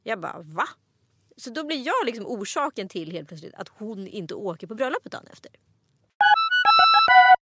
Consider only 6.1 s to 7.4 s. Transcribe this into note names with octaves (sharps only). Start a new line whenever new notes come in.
G#5 F#6
E6
F#6
G#5 E6
F#5
G#5
F#5 B5